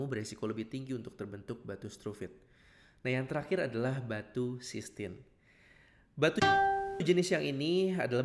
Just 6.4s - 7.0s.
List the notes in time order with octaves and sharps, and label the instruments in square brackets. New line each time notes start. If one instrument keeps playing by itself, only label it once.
[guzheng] G4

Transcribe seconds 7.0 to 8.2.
jenis yang ini adalah